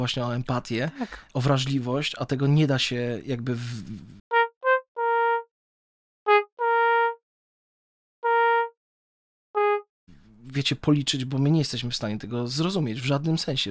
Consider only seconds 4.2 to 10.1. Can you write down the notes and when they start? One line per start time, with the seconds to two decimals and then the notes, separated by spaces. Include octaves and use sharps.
4.33 A#4
4.65 C5
4.98 A#4
6.28 G#4
6.61 A#4
8.25 A#4
9.56 G#4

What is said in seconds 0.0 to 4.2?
właśnie o empatię, tak. o wrażliwość, a tego nie da się jakby w,